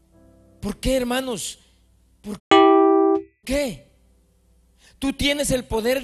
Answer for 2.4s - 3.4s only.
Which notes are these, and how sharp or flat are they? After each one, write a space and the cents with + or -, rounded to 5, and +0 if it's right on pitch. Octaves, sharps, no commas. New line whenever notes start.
E4 -15 G4 +0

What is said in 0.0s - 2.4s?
¿Por qué, hermanos? ¿Por